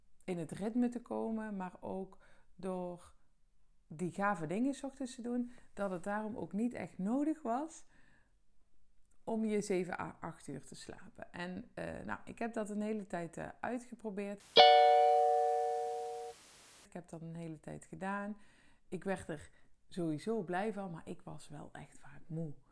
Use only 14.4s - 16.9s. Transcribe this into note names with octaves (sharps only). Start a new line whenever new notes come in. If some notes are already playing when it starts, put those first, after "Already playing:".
A#4 D5 F#5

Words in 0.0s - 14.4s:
in het ritme te komen, maar ook door die gave dingen ochtends te doen, dat het daarom ook niet echt nodig was om je 7 à 8 uur te slapen. En uh, nou, ik heb dat een hele tijd uh, uitgeprobeerd.